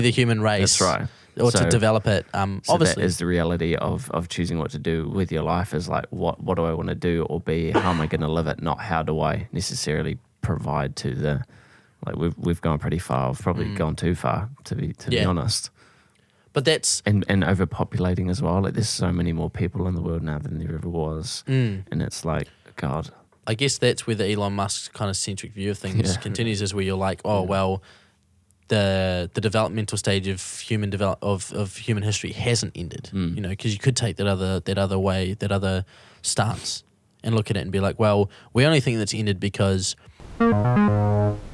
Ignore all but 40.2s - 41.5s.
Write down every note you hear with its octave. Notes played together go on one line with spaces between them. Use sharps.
A#3
G#2
B2
G#3
G#2